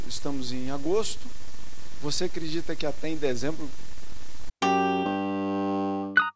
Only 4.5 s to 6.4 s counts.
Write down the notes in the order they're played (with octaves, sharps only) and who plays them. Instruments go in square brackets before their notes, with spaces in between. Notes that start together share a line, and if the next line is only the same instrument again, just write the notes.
[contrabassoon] F#2 [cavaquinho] G4
[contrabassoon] G2
[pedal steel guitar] A#5 D#6 F#6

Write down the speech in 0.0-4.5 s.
estamos em agosto. Você acredita que até em dezembro